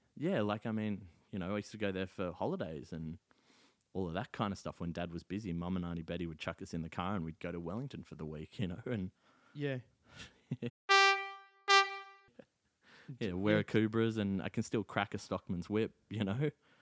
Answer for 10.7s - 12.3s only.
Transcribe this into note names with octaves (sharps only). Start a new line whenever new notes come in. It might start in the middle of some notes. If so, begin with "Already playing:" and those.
G4
G4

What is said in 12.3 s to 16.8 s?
yeah, wear Akubras and I can still crack a Stockman's whip, you know.